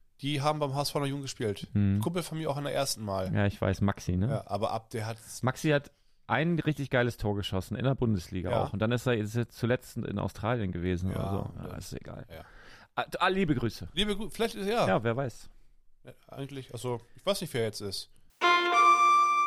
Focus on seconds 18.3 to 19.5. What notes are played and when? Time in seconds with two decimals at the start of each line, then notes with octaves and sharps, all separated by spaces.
18.41 F4
18.74 D6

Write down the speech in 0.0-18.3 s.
die haben beim HSV der Jugend gespielt. Mhm. Kumpel von mir auch in der ersten Mal. Ja, ich weiß, Maxi, ne? Ja, aber ab, der hat Maxi hat ein richtig geiles Tor geschossen in der Bundesliga Ja. auch. Und dann ist er ist er zuletzt in Australien gewesen Ja, oder so. Ja, ist egal. Ja. Ah, ah, liebe Grüße. Liebe Grüße, vielleicht ist ja, Ja, wer weiß. eigentlich, also ich weiß nicht, wer jetzt ist.